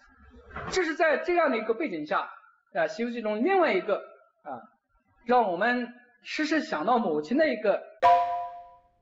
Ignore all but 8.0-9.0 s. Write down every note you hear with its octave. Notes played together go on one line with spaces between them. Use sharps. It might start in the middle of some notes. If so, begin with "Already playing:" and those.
C5 F5 B5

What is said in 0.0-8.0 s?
这是在这样的一个背景下啊，《西游记》中另外一个啊，让我们时时想到母亲的一个。